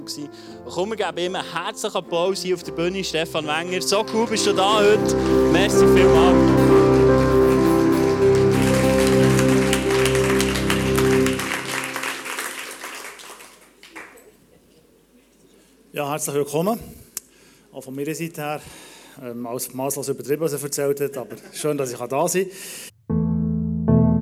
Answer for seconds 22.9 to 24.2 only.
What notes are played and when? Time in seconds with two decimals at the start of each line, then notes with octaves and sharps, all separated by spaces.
23.10 E2 E3 A3
23.88 E2 B2 A3